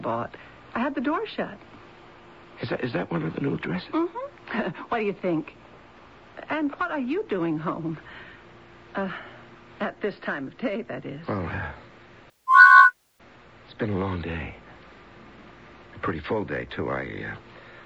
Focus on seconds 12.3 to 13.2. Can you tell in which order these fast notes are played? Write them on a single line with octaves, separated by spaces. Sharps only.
C6 C#6 F#6 G6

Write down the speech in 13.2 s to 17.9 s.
it's been a long day. A pretty full day, too. I, uh,